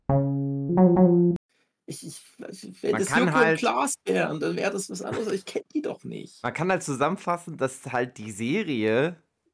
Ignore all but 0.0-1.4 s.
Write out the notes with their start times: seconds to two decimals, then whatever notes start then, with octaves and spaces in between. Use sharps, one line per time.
0.09 C#3
0.69 F3
0.77 F#3
0.86 F3
0.96 F#3
1.05 F3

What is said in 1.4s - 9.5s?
ich, ich, wenn Man das kann Joko halt- und Klaas wären, dann wäre das was anderes. aber Ich kenne die doch nicht. Man kann halt zusammenfassen, dass halt die Serie